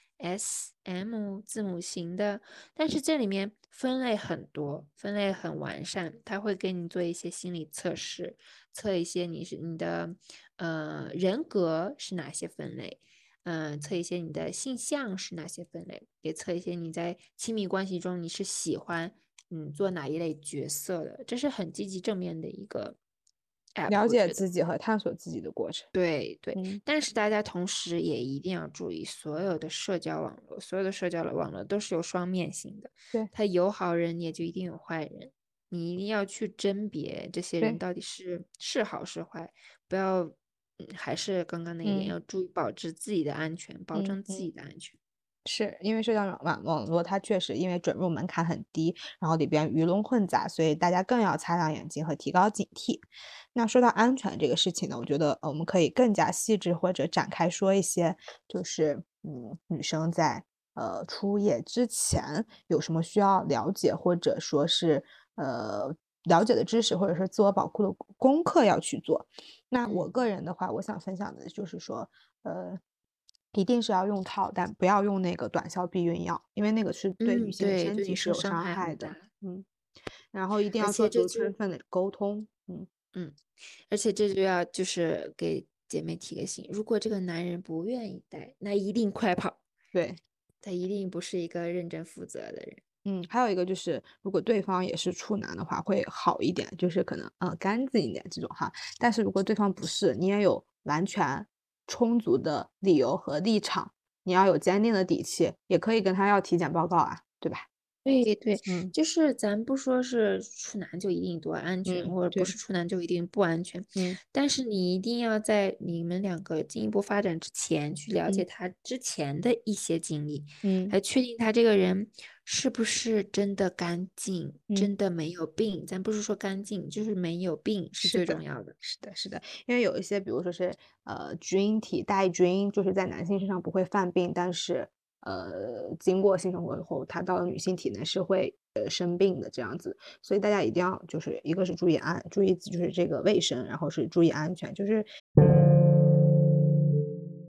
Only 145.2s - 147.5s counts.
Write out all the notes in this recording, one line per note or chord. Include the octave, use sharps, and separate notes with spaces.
D3 F3